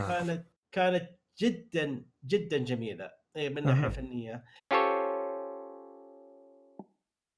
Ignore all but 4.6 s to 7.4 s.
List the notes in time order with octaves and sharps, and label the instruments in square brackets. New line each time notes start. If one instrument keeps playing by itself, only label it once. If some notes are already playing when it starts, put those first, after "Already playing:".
[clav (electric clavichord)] C#4 F4 G4 A4 C5 C#5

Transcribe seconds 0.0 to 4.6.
كانت كانت جدا جدا جميلة إيه، من ناحية مهم. فنية.